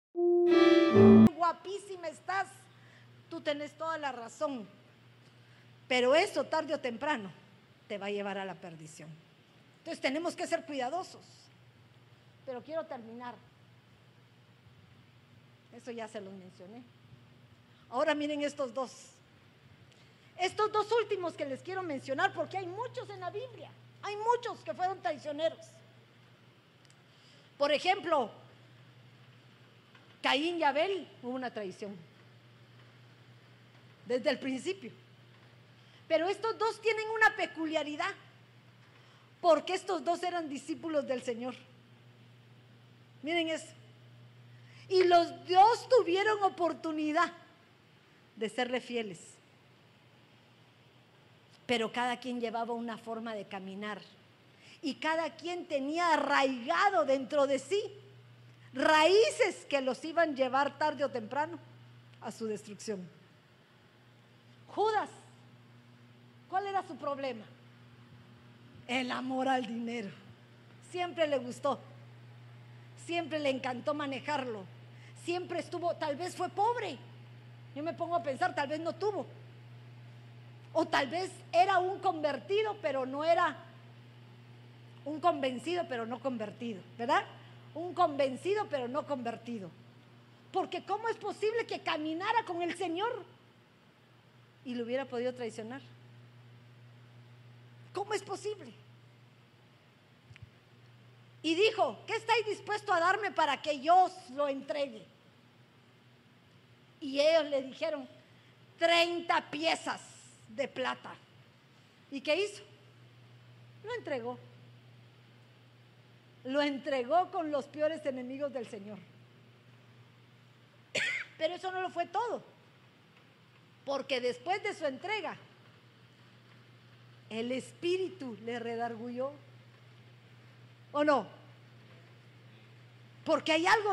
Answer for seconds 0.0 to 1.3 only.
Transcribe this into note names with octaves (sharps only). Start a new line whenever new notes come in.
F4
E4 G4 D5
F#2 A2 A3 G4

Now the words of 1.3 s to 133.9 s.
guapísima estás. Tú tenés toda la razón. Pero eso tarde o temprano te va a llevar a la perdición. Entonces tenemos que ser cuidadosos. Pero quiero terminar. Eso ya se los mencioné. Ahora miren estos dos. Estos dos últimos que les quiero mencionar porque hay muchos en la Biblia. Hay muchos que fueron traicioneros. Por ejemplo, Caín y Abel hubo una traición. Desde el principio. Pero estos dos tienen una peculiaridad. Porque estos dos eran discípulos del Señor. Miren eso. Y los dos tuvieron oportunidad de serle fieles pero cada quien llevaba una forma de caminar y cada quien tenía arraigado dentro de sí raíces que los iban a llevar tarde o temprano a su destrucción. Judas, ¿cuál era su problema? El amor al dinero. Siempre le gustó, siempre le encantó manejarlo, siempre estuvo, tal vez fue pobre. Yo me pongo a pensar, tal vez no tuvo, o tal vez era un convertido, pero no era un convencido, pero no convertido, ¿verdad? Un convencido, pero no convertido. Porque ¿cómo es posible que caminara con el Señor y lo hubiera podido traicionar? ¿Cómo es posible? Y dijo, ¿qué estáis dispuesto a darme para que yo os lo entregue? Y ellos le dijeron, 30 piezas de plata. ¿Y qué hizo? Lo entregó. Lo entregó con los peores enemigos del Señor. Pero eso no lo fue todo. Porque después de su entrega, el Espíritu le redargulló. ¿O no? Porque hay algo